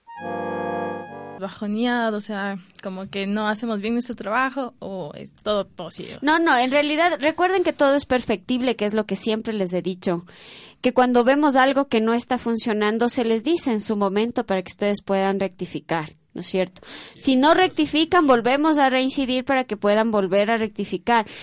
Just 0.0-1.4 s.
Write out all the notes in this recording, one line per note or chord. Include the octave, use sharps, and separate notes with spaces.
A#5
G2 F3 A#3 G#5
G2 D3 G3 A#3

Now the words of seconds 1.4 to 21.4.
bajoneados, o sea, como que no hacemos bien nuestro trabajo o es todo posible. No, no, en realidad recuerden que todo es perfectible, que es lo que siempre les he dicho que cuando vemos algo que no está funcionando, se les dice en su momento para que ustedes puedan rectificar. ¿no es cierto? Si no rectifican, volvemos a reincidir para que puedan volver a rectificar.